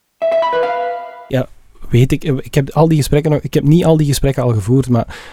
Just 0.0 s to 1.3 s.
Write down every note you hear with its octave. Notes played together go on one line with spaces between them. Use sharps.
E5
E5
B5
B4
F5